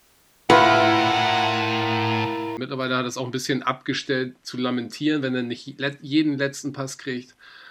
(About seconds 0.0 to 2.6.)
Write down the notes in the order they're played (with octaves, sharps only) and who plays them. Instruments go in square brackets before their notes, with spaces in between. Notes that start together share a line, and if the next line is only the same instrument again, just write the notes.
[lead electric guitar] A2 [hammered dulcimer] E4 F4 A#4 [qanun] B4 [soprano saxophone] F#5